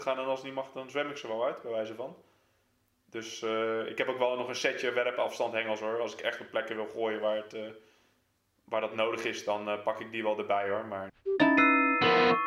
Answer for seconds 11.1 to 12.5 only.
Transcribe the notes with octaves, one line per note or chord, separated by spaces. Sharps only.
G4
C#4 D#4 E4 A5 A6
B4 E6 C7 D#7
F3 B3 A#4
C#6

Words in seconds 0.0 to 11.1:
gaan. En als het niet mag, dan zwem ik ze wel uit, bij wijze van. Dus eh, ik heb ook wel nog een setje werpafstand hengels hoor. Als ik echt op plekken wil gooien waar, het, eh, waar dat nodig is, dan eh, pak ik die wel erbij hoor. Maar